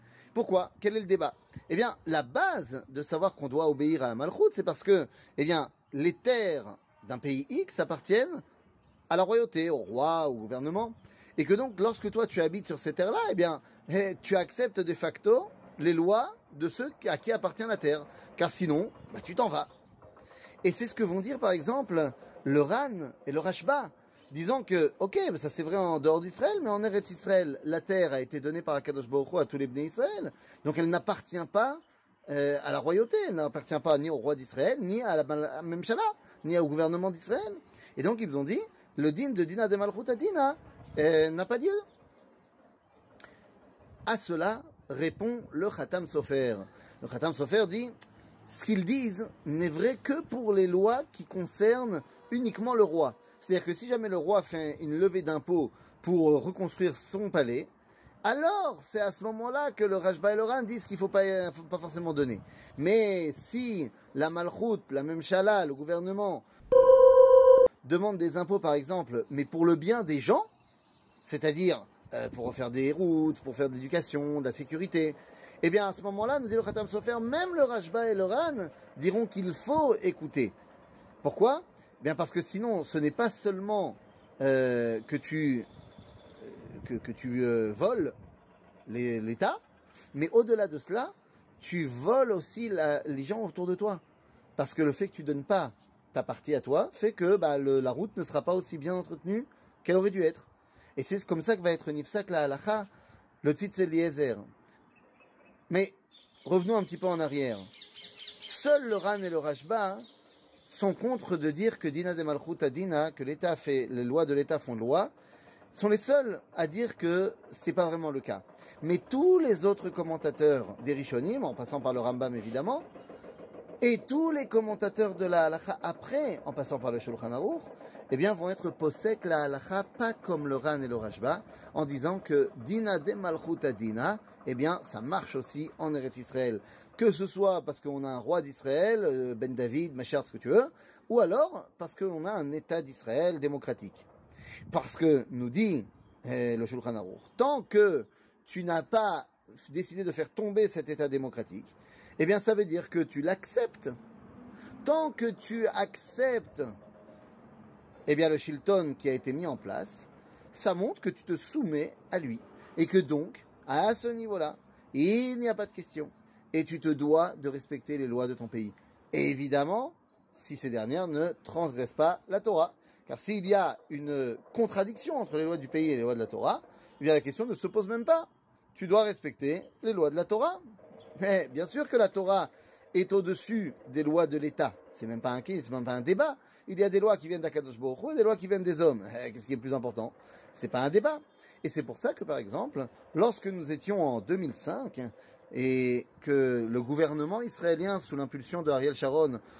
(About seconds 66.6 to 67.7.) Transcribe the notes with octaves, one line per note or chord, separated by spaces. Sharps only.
B4 C5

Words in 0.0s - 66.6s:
Pourquoi? Quel est le débat? Eh bien, la base de savoir qu'on doit obéir à la Malchoute, c'est parce que, eh les terres d'un pays X appartiennent à la royauté, au roi, au gouvernement, et que donc, lorsque toi tu habites sur ces terres-là, eh bien, eh, tu acceptes de facto les lois de ceux à qui appartient la terre, car sinon, bah, tu t'en vas. Et c'est ce que vont dire, par exemple, le Ran et le Rashba disant que, ok, ça c'est vrai en dehors d'Israël, mais en Eretz Israël, la terre a été donnée par Akadosh Baruch à tous les Bnei Israël, donc elle n'appartient pas euh, à la royauté, elle n'appartient pas ni au roi d'Israël, ni à la Memshala, ni au gouvernement d'Israël. Et donc ils ont dit, le din de Dina de Malchut Dina euh, n'a pas lieu. À cela répond le Khatam Sofer. Le Khatam Sofer dit, ce qu'ils disent n'est vrai que pour les lois qui concernent uniquement le roi. C'est-à-dire que si jamais le roi fait une levée d'impôts pour euh, reconstruire son palais, alors c'est à ce moment-là que le Rajba et le Ran disent qu'il ne faut pas, euh, pas forcément donner. Mais si la Malchoute, la même Chala, le gouvernement